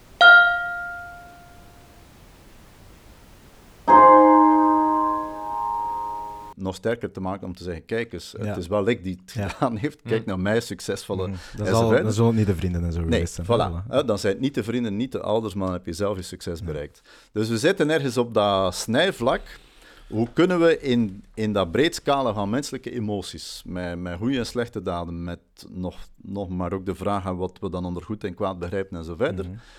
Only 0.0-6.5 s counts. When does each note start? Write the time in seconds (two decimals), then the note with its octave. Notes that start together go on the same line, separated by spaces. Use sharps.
0.21 F5 F6
3.88 D#4 G#4 C5